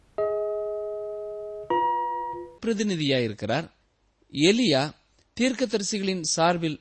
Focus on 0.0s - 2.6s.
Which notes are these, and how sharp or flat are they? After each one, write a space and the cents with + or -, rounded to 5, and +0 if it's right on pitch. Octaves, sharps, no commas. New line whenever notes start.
G#4 +0 D#5 +35
F4 +0 B4 +0 A#5 +35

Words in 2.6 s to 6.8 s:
பிரதிநிதியாயிருக்கிறார். எலியா தீர்க்கதரிசிகளின் சார்பில்